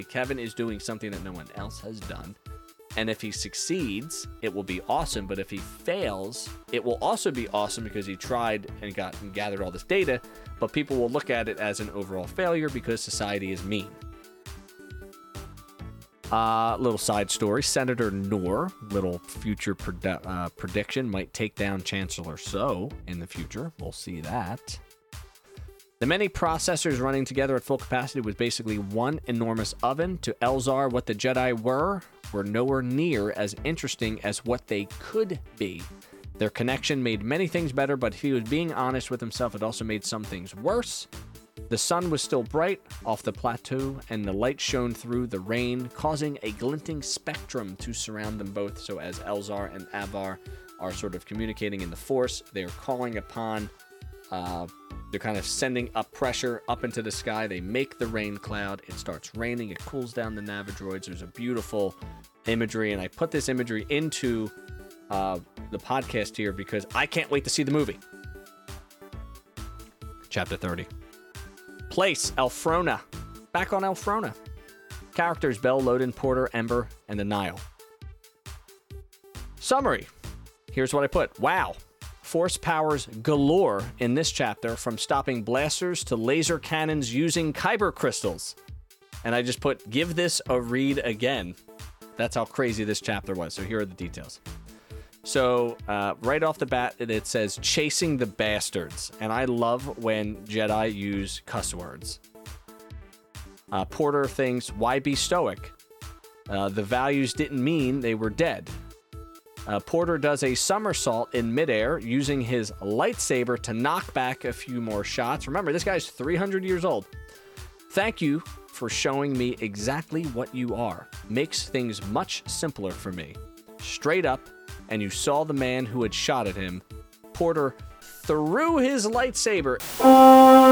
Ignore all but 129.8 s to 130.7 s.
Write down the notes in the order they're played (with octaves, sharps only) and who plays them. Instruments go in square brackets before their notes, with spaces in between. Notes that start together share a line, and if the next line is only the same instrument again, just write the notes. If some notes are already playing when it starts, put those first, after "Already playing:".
[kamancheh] C4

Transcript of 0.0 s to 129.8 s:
Keven is doing something that no one else has done. And if he succeeds, it will be awesome. But if he fails, it will also be awesome because he tried and got and gathered all this data. But people will look at it as an overall failure because society is mean. Uh, little side story Senator Noor, little future uh, prediction, might take down Chancellor Soh in the future. We'll see that. The many processors running together at full capacity was basically one enormous oven. To Elzar, what the Jedi were were nowhere near as interesting as what they could be. Their connection made many things better, but if he was being honest with himself, it also made some things worse. The sun was still bright off the plateau, and the light shone through the rain, causing a glinting spectrum to surround them both. So, as Elzar and Avar are sort of communicating in the Force, they are calling upon, uh, they're kind of sending up pressure up into the sky. They make the rain cloud. It starts raining. It cools down the Navidroids. There's a beautiful imagery, and I put this imagery into uh, the podcast here because I can't wait to see the movie. Chapter 30. Place Elphrona. Back on Elphrona. Characters Bell, Loden, Porter, Ember, and the Nihil. Summary. Here's what I put. Wow. Force powers galore in this chapter from stopping blasters to laser cannons using kyber crystals. And I just put, give this a read again. That's how crazy this chapter was. So here are the details. So uh, right off the bat, it says "chasing the bastards," and I love when Jedi use cuss words. Uh, Porter thinks, "Why be stoic? Uh, the values didn't mean they were dead." Uh, Porter does a somersault in midair using his lightsaber to knock back a few more shots. Remember, this guy's 300 years old. Thank you for showing me exactly what you are. Makes things much simpler for me. Straight up, and you saw the man who had shot at him, Porter threw his lightsaber